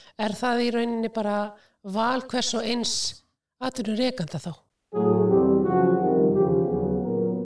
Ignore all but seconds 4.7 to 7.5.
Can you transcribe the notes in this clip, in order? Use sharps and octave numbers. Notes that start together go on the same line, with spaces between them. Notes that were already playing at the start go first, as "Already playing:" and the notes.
A2 F#3 A3 G#4
E2 B2 G3 C4 G4
F#2 C#3 F3 F#4
F2 C3 D#3 G3
E2 C#3 F3 G4
D#2 C#3 F#3 B3 G#4
A#2 F#3 B3 A#4